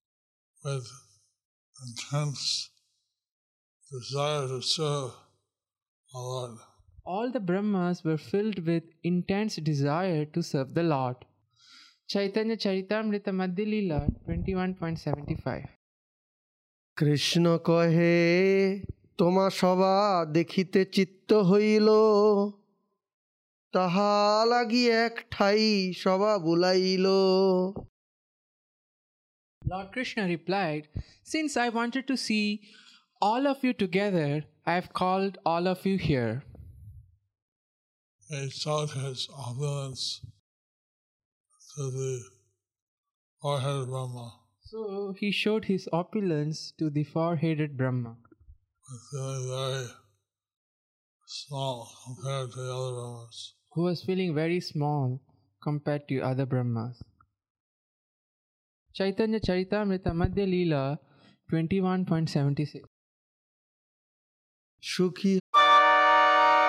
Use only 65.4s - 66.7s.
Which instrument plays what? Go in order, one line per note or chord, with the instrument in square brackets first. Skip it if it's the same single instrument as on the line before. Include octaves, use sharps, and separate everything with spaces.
[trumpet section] D#4 A#4 D5 F#5 [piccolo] D6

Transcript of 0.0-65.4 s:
with intense desire to serve our Lord. All the Brahmas were filled with intense desire to serve the Lord. Chaitanya Charitamrita Madhya Leela 21.75 Krishna কহে তোমা সবা দেখিতে চিত্ত হইল তাহা লাগি এক ঠাই সবা বুলাইল Lord Krishna replied, Since I wanted to see all of you together, I have called all of you here. He showed his opulence to the four-headed Brahma, So he showed his opulence to the four headed Brahma, feeling Very small compared to the other Brahmas. who was feeling very small compared to other Brahmas. Chaitanya Charitamrita Madhya Leela 21.76 সুখী